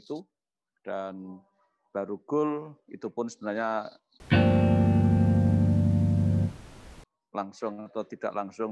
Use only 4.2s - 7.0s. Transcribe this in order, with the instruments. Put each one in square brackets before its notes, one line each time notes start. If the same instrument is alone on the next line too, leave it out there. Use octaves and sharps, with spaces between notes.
[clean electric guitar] D2 G2 F3 A#3 C4 D4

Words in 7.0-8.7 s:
langsung atau tidak langsung